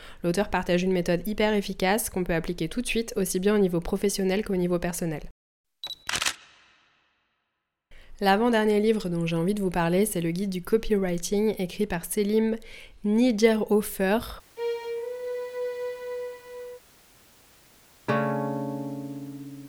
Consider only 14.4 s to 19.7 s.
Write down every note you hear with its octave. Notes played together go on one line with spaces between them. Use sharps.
A#4
B4
C#3 A3 C#4 D4